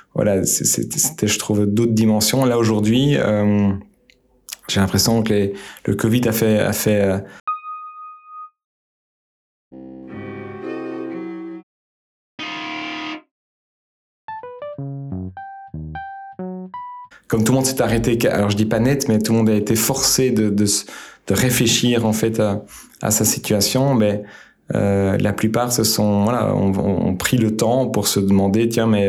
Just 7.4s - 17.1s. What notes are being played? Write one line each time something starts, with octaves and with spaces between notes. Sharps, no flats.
D#6
C2
G#2 C#3 F#4 G4
C3 E4 A4 D#5
F#3
D#4 F4
A5
B4
D5
C#3
F#2
G5
D#2
G5
F#3
B5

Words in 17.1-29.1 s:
comme tout le monde s'est arrêté, alors je dis pas net, mais tout le monde a été forcé de, de, de réfléchir en fait à, à sa situation, mais euh, la plupart se sont voilà ont, pris le temps pour se demander tiens mais